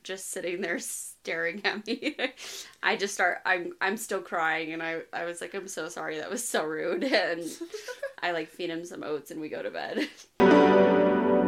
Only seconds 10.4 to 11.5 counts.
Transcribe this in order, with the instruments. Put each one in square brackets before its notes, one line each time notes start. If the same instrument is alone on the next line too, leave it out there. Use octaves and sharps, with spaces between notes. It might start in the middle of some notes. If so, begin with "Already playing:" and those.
Already playing: [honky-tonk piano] F#3 G3 A3 B3
D4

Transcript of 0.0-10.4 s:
just sitting there staring at me. I just start I'm I'm still crying and I I was like I'm so sorry that was so rude and I like feed him some oats and we go to bed.